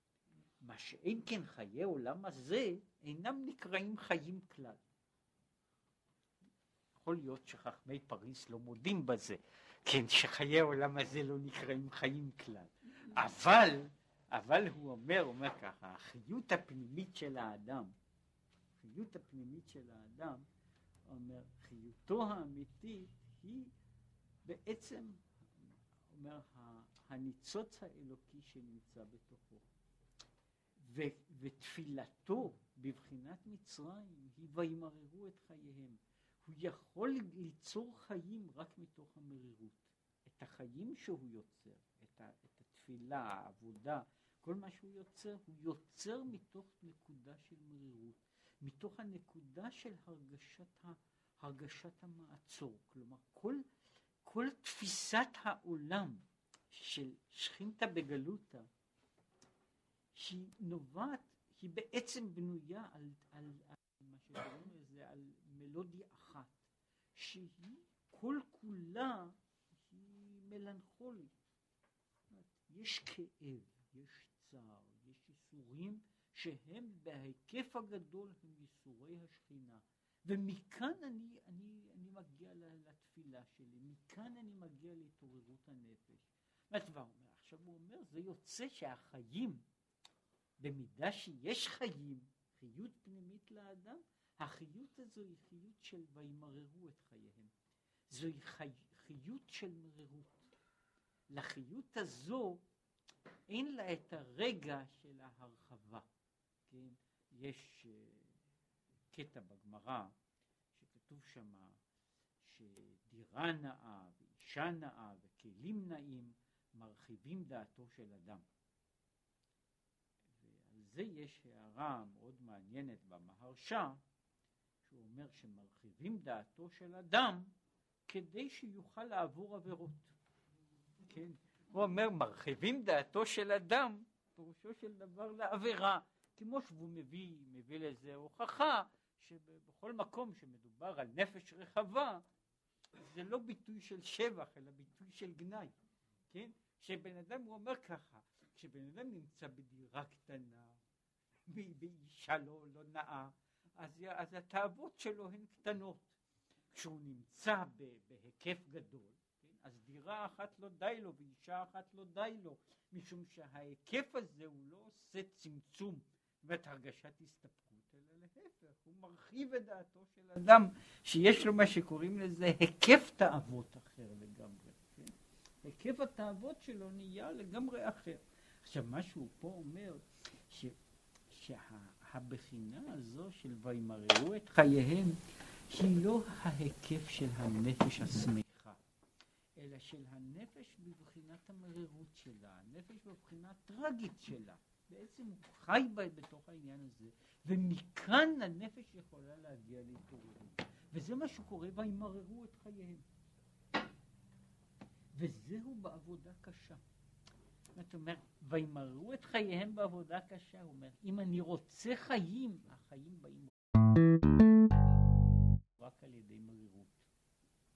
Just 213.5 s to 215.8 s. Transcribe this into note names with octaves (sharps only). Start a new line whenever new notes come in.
A2
E3
D2
A3
G1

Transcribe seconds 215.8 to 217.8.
רק על ידי מרירות.